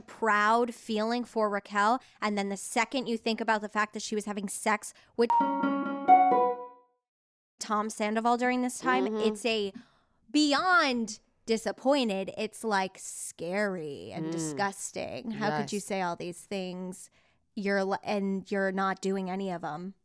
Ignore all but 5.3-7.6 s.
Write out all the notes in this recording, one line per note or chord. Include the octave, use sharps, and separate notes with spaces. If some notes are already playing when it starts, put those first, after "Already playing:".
Already playing: A#5
C#4
C#4
C#4
C#4 F#5
B4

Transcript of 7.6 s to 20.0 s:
Tom Sandoval during this time, mm-hmm. it's a beyond disappointed. It's like scary and mm. disgusting. How could you say all these things? You're and you're not doing any of them.